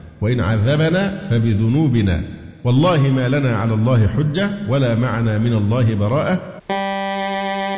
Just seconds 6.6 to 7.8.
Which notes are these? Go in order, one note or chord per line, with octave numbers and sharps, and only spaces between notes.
G3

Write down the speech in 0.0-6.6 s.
وإن عذبنا فبذنوبنا. والله ما لنا على الله حجة ولا معنا من الله براءة